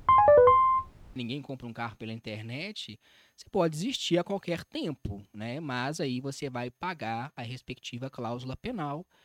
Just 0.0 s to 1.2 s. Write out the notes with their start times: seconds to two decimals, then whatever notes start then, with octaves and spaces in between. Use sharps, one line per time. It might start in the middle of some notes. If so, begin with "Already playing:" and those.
0.09 C6
0.18 G#5
0.28 D5
0.38 B4
0.47 C6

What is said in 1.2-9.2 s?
Ninguém compra um carro pela internet, você pode desistir a qualquer tempo, né? Mas aí você vai pagar a respectiva cláusula penal,